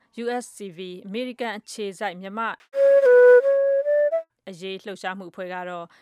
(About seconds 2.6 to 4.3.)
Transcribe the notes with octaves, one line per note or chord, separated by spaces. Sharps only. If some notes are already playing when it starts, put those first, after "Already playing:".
C#5
C#5
B4
C#5
D5
E5